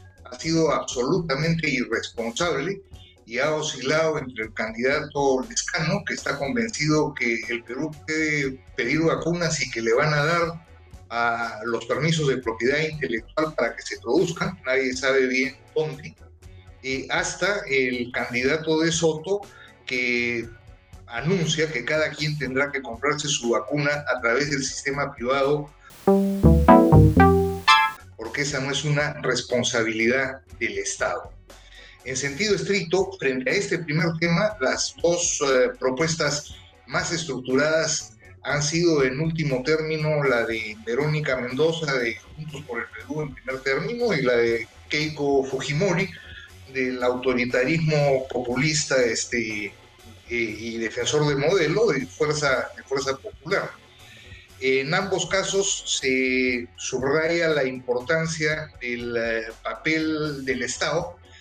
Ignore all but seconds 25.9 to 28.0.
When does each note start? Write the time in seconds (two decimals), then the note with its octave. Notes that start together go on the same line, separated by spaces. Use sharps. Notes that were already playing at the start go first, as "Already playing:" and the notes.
26.07 G3
26.43 D2 E3
26.68 F#3 A3 B3 E4
26.92 C#2 G#2 D#3
27.17 F2 G4
27.68 A5 C6 D6 E6 G#6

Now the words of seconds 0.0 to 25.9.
ha sido absolutamente irresponsable y ha oscilado entre el candidato Lescano, que está convencido que el Perú puede pedir vacunas y que le van a dar a los permisos de propiedad intelectual para que se produzcan, nadie sabe bien dónde, hasta el candidato de Soto, que anuncia que cada quien tendrá que comprarse su vacuna a través del sistema privado